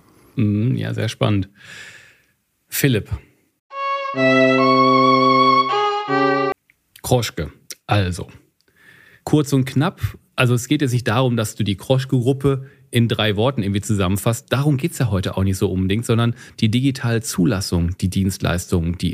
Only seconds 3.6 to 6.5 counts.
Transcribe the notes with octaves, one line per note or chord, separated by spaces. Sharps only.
C#5
C3 E5
C#6
G#4
C#3 G4